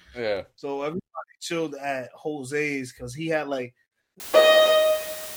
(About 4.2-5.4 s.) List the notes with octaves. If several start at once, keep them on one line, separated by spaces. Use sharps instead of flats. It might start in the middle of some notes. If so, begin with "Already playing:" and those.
D#5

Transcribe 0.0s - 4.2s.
yeah, So everybody chilled at Jose's because he had like